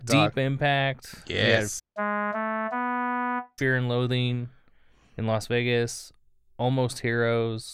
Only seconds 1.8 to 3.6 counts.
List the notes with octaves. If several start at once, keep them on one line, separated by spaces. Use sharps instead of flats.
G#3
A3
B3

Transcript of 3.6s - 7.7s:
Fear and Loathing in Las Vegas, Almost Heroes,